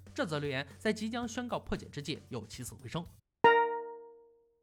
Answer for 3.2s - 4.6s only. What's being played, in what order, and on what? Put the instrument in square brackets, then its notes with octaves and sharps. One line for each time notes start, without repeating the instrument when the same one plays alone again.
[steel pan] A#4 A#5